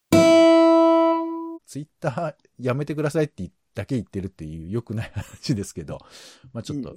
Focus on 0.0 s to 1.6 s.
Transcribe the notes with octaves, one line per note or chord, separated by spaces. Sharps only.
E4